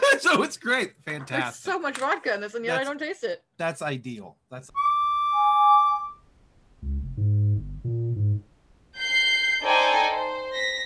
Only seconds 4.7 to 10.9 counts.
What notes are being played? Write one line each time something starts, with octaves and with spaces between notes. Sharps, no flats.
D6
G#5
C#2
F1
G#2
G1
A#2
G#2
G6 C7
D#4 A4 C5 D5 G5 G#5
C5
A#6 B6